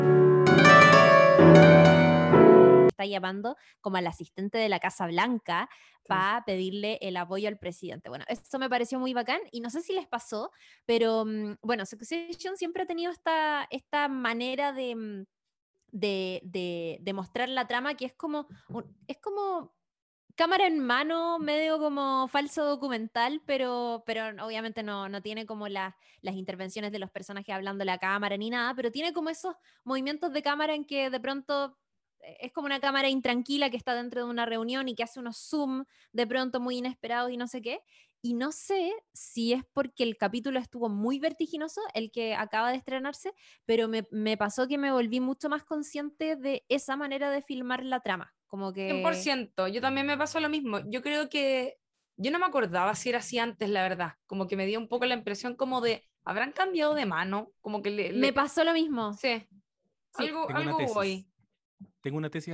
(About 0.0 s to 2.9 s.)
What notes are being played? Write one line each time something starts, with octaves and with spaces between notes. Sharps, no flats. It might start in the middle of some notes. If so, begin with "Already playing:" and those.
Already playing: D3 F#3 A3 C#4 F#4
E3 G3 C#4 F#5
G5
D5 E5
D5
C#5
F#2 E3 B3 D4
F#5
G5
F#5
C#3 F#3 A3 E4 B4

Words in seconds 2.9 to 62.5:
está llamando como al asistente de la Casa Blanca para pedirle el apoyo al presidente. Bueno, eso me pareció muy bacán y no sé si les pasó, pero mm, bueno, Succession siempre ha tenido esta, esta manera de, mm, de, de, de mostrar la trama que es como, es como cámara en mano, medio como falso documental, pero, pero obviamente no, no tiene como las las intervenciones de los personajes hablando la cámara ni nada, pero tiene como esos movimientos de cámara en que de pronto eh, es como una cámara intranquila que está dentro de una reunión y que hace unos zoom de pronto muy inesperados y no sé qué. Y no sé si es porque el capítulo estuvo muy vertiginoso, el que acaba de estrenarse, pero me, me pasó que me volví mucho más consciente de esa manera de filmar la trama. Como que... 100%, yo también me pasó lo mismo. Yo creo que yo no me acordaba si era así antes, la verdad. Como que me dio un poco la impresión como de, ¿habrán cambiado de mano? Como que le... le- Me pasó lo mismo. Sí, Sí. algo, Tengo una algo tesis. voy. Tengo una tesis